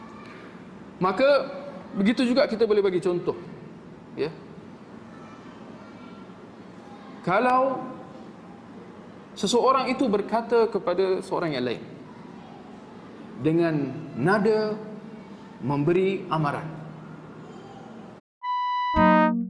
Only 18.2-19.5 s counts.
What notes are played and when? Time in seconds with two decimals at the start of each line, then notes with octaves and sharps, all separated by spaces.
18.44 B5
18.96 F#3 A#3 D#4